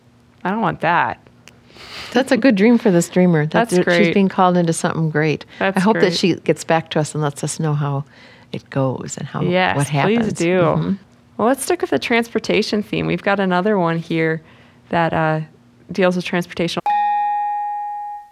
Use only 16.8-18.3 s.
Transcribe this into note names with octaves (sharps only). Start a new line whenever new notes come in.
G#5 A#6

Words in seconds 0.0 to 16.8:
I don't want that. that's a good dream for this dreamer. That That's great. She's being called into something great. That's I hope that she gets back to us and lets us know how it goes and how Yes, what happens. please do. Mhm. Well, let's stick with the transportation theme. We've got another one here that uh, deals with transportation.